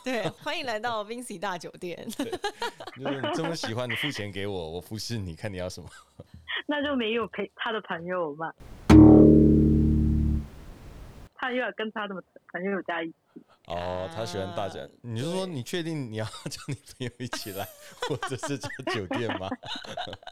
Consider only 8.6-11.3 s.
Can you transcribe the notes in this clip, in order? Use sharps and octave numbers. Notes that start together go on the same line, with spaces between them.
D1 D#4